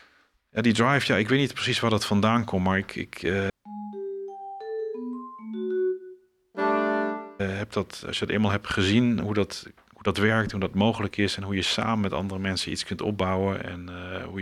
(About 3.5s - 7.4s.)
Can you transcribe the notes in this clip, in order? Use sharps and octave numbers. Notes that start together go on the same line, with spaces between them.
G#3
G4
G5
A4
G#4
B3
C6
A3
F#4
F#4
G3 A3 D4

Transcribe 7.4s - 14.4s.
heb dat, als je het eenmaal hebt gezien, hoe dat, hoe dat werkt, hoe dat mogelijk is en hoe je samen met andere mensen iets kunt opbouwen en eh, hoe